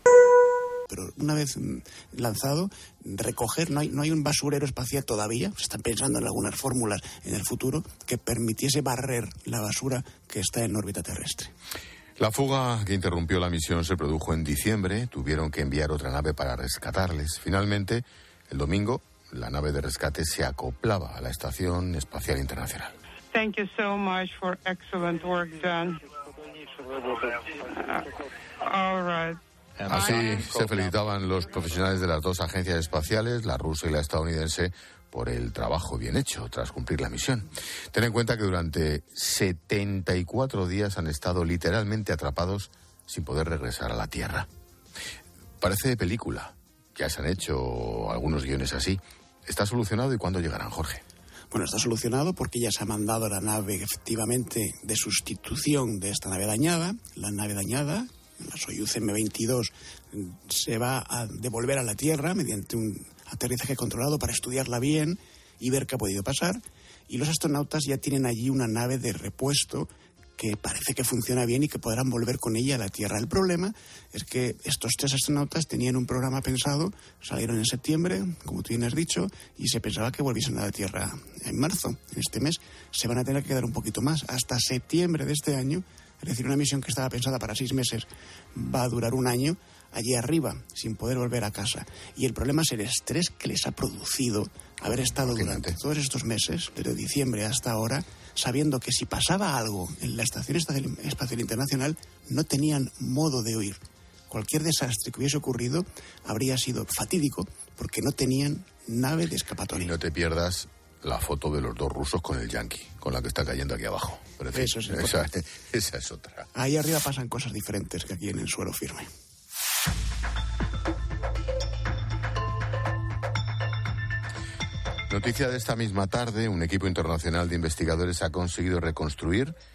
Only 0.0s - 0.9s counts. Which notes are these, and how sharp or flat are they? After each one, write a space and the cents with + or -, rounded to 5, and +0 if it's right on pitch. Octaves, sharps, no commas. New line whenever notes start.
B4 -10